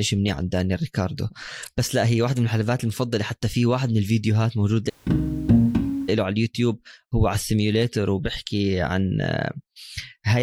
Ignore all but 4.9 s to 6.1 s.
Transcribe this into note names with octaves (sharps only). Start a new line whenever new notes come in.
C2 D#3
A#2
C#4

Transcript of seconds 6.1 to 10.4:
له على اليوتيوب هو على ال simulator وبحكي عن آه، هاي